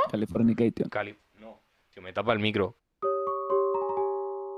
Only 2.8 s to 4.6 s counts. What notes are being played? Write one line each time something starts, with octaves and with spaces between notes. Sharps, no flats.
G4 C#5 D#6
C#6
G4 C#5 C6
A#5
G#5
A#5
G4 G#5